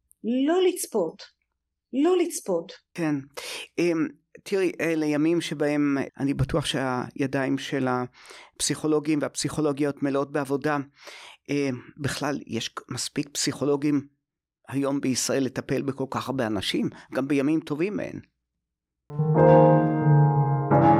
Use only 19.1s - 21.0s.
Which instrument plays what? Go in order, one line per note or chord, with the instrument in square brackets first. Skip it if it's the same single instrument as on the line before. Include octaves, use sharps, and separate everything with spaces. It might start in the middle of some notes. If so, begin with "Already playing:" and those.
Already playing: [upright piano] D3
[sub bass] D#3
[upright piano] F3 A#3 D#4 G#4 C5
[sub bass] D3
C#3
[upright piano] G2 E3 G#3 C#4 [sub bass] C#3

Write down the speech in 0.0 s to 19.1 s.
לא לצפות. לא לצפות. כן. אמ, תראי, אלה ימים שבהם אני בטוח שהידיים של הפסיכולוגים והפסיכולוגיות מלאות בעבודה. אמ, בכלל, יש מספיק פסיכולוגים היום בישראל לטפל בכל כך הרבה אנשים, גם בימים טובים מהן.